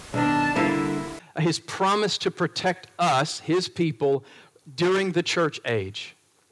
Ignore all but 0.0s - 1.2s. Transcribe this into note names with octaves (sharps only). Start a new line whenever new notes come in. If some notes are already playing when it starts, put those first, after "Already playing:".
B1 D#3 D4 A5
D3 G3 A#3 E4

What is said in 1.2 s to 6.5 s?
his promise to protect us, his people, during the church age.